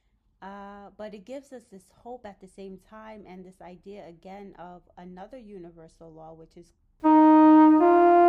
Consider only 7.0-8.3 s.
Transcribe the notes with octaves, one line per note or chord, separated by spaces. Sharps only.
D#4
F4